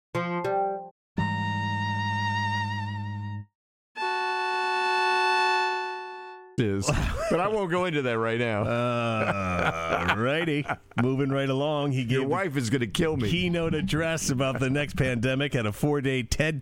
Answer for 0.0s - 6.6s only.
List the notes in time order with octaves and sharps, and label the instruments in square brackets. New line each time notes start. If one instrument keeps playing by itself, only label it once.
[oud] F3
G3
[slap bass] G#2 E3 G3 [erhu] A#5
[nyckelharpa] F#4 A5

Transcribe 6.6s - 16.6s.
is, but I won't go into that right now. Uh, righty, moving right along. He Your wife is going to kill me. keynote address about the next pandemic at a four-day TED